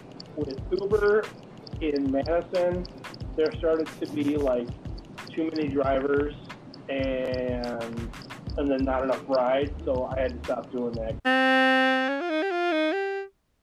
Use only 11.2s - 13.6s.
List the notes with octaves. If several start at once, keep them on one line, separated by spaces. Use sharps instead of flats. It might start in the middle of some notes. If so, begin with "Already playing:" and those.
C4
C#4
F4
D#4
G4
F4
D#4
G4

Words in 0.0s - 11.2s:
with Uber in Madison, there started to be like too many drivers and and then not enough rides, so I had to stop doing that